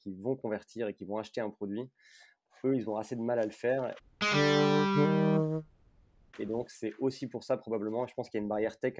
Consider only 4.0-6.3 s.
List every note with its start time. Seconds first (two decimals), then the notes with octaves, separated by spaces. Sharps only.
4.22 G#3
4.31 D3 G3
4.94 D3
5.05 D#3